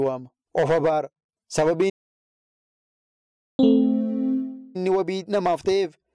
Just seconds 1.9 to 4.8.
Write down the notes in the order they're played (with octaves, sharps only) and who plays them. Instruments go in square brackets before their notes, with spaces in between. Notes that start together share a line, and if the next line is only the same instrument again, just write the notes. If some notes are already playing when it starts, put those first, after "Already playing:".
[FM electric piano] A3 C4